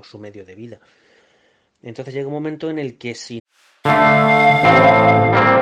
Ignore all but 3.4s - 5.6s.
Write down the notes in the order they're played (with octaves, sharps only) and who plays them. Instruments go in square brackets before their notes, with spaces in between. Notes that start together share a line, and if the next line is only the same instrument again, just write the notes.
[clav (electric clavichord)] D3 A3 [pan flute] F5
[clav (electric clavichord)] A1 A2 C4
G3 A#3 C4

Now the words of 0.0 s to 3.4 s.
es su medio de vida. Entonces llega un momento en el que si